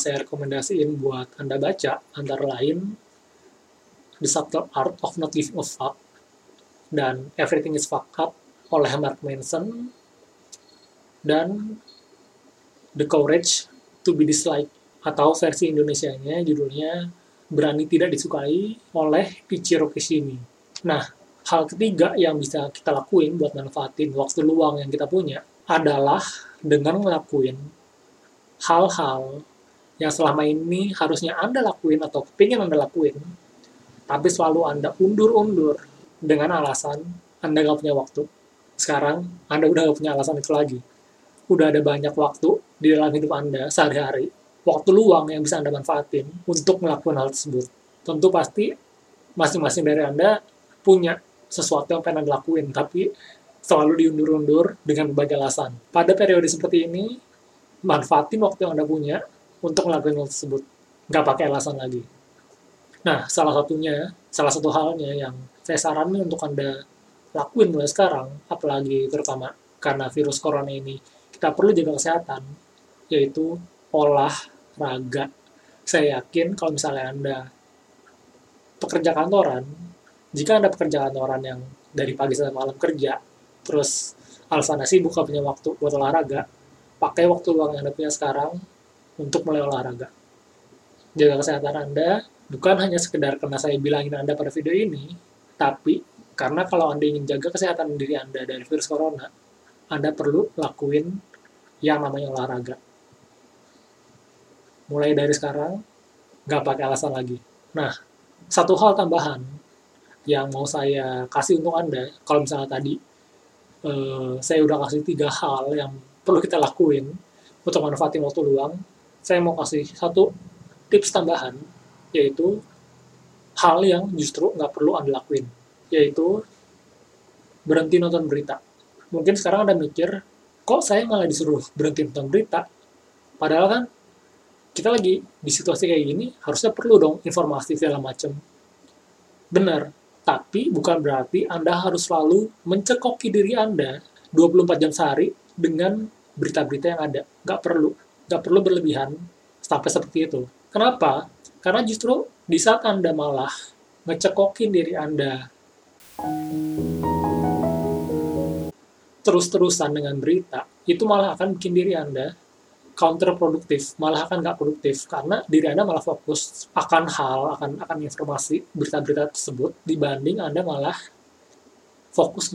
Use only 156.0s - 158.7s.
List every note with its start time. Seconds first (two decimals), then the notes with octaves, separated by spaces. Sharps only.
156.19 G#5
156.24 D#3 F#5
156.51 D#3
156.78 E2
157.03 E2 A#5
157.24 G#5
157.30 E2
157.43 F#5
157.56 E2
157.63 E5
157.82 D#3 G#4
158.09 D#3 A#4
158.35 E2 C#5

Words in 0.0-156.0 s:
saya rekomendasiin buat Anda baca antara lain The Subtle Art of Not Giving a Fuck dan Everything is Fucked Up oleh Mark Manson dan The Courage to be Disliked atau versi Indonesia-nya judulnya berani tidak disukai oleh Ichiro Kishimi. Nah, hal ketiga yang bisa kita lakuin buat manfaatin waktu luang yang kita punya adalah dengan ngelakuin hal-hal yang selama ini harusnya Anda lakuin atau kepingin Anda lakuin, tapi selalu Anda undur-undur dengan alasan Anda nggak punya waktu. Sekarang, Anda udah nggak punya alasan itu lagi. Udah ada banyak waktu di dalam hidup Anda sehari-hari waktu luang yang bisa Anda manfaatin untuk melakukan hal tersebut. Tentu pasti masing-masing dari Anda punya sesuatu yang pengen Anda lakuin, tapi selalu diundur-undur dengan berbagai alasan. Pada periode seperti ini, manfaatin waktu yang Anda punya untuk melakukan hal tersebut. Nggak pakai alasan lagi. Nah, salah satunya, salah satu halnya yang saya saranin untuk Anda lakuin mulai sekarang, apalagi terutama karena virus corona ini, kita perlu jaga kesehatan, yaitu olah raga. Saya yakin kalau misalnya Anda pekerja kantoran, jika Anda pekerja kantoran yang dari pagi sampai malam kerja, terus alasannya sibuk buka punya waktu buat olahraga, pakai waktu luang yang Anda punya sekarang untuk mulai olahraga. Jaga kesehatan Anda, bukan hanya sekedar karena saya bilangin Anda pada video ini, tapi karena kalau Anda ingin jaga kesehatan diri Anda dari virus corona, Anda perlu lakuin yang namanya olahraga mulai dari sekarang nggak pakai alasan lagi. Nah, satu hal tambahan yang mau saya kasih untuk Anda, kalau misalnya tadi uh, saya udah kasih tiga hal yang perlu kita lakuin untuk manfaatin waktu luang. Saya mau kasih satu tips tambahan, yaitu hal yang justru nggak perlu Anda lakuin, yaitu berhenti nonton berita. Mungkin sekarang Anda mikir, kok saya malah disuruh berhenti nonton berita? Padahal kan kita lagi di situasi kayak gini, harusnya perlu dong informasi segala macam. Benar, tapi bukan berarti Anda harus selalu mencekoki diri Anda 24 jam sehari dengan berita-berita yang ada. Nggak perlu. Nggak perlu berlebihan sampai seperti itu. Kenapa? Karena justru di saat Anda malah ngecekokin diri Anda